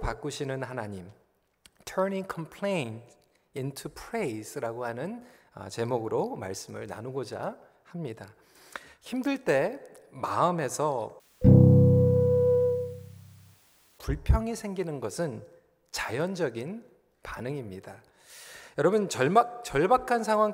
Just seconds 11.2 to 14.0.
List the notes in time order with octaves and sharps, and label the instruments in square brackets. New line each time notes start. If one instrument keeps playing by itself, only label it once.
[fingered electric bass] G2 C3 E3 [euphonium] B4